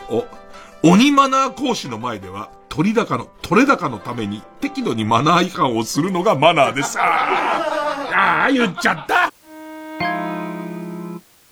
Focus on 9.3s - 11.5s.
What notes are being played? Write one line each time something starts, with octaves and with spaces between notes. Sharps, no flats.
D#4
F3 G#3 E4 F5 C6 G#6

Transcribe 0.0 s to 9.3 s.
お、鬼マナー講師の前では、取り高の、取れ高のために適度にマナー違反をするのがマナーです。ああ、言っちゃった。